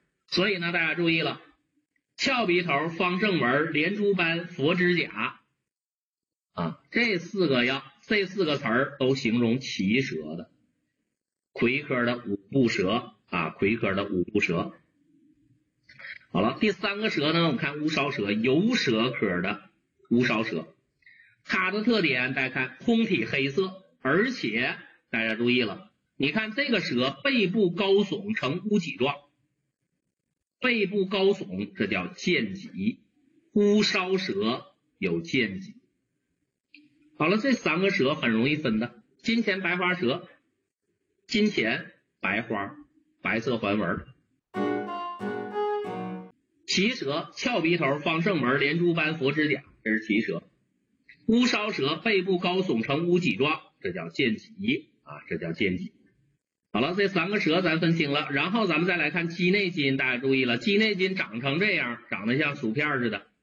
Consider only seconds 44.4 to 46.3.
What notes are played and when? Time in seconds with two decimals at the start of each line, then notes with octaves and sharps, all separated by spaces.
44.54 A#2 G#3 D4 F4 F#4
44.87 F4
45.19 A#2 G#3 B3 D4 F#4
45.52 G#4
45.84 A#2 F#3 A#3 D#4 F#4